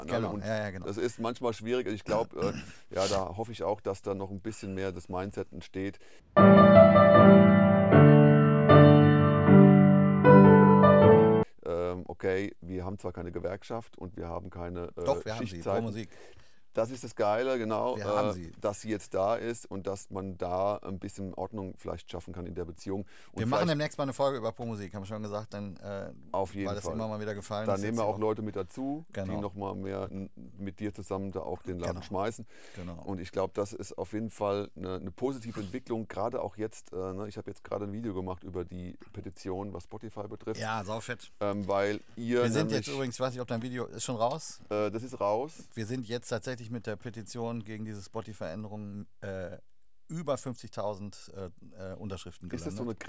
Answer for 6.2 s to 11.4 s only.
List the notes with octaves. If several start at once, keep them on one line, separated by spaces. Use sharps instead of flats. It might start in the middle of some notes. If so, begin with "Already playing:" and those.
A2 E3 G3 D5
D5
E5
D5
A2 E3 G3 D5
D3 A3
D3 A3 D5
D3 G3
D3 G3 B4
A4
A4
D5
A2 E3 A3 A4